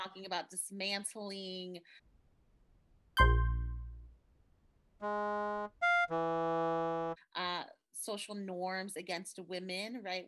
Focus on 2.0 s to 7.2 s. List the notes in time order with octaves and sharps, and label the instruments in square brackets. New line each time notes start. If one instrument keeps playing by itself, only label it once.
[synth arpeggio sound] A#1 C6 G6
[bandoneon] G#3
F5
E3